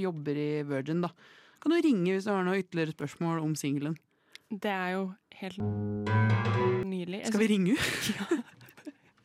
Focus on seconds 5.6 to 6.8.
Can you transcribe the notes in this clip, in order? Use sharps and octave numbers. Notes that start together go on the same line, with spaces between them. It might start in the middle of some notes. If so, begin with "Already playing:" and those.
Already playing: G#2
A2
A#2
A#2
B2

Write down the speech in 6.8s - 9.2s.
nydelig. Skal vi ringe henne?